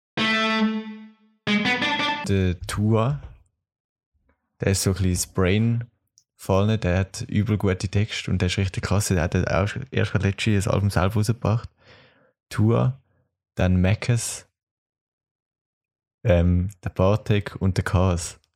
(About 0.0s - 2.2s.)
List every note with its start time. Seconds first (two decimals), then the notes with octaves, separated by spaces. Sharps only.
0.18 A3
1.48 G#3
1.65 B3
1.82 D4
2.00 D4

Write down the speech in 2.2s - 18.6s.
der Tua, der ist so ein bisschen Brain vorne, der hat übel gute Texte und der ist richtig krass, der hat auch erst gerade letztes Album selber rausgebracht. Tua, dann Mackes, ähm, der Bartek und der Chaos.